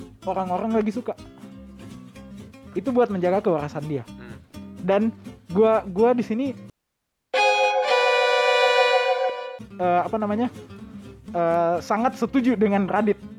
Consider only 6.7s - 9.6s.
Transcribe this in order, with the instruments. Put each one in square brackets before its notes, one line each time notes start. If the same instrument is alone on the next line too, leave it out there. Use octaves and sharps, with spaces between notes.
[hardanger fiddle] G#4 G#5 [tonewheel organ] C5 F#5
[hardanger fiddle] B4 D5